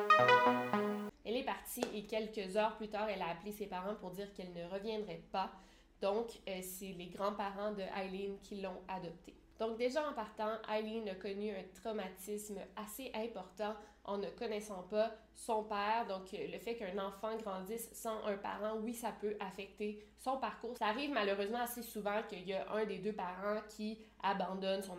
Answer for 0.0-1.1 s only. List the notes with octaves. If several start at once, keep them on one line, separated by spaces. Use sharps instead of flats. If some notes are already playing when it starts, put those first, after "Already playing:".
Already playing: G#3
D#5
B2
B4
B2
G#3